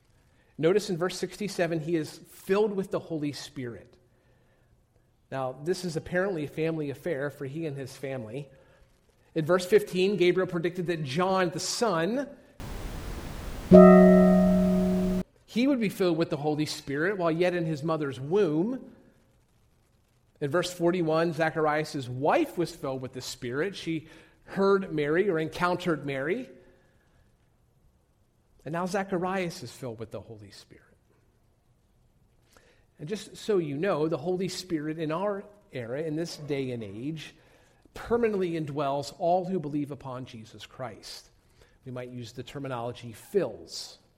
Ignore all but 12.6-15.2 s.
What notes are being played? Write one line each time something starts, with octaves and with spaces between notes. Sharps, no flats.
F#3 F#4 D#5 E5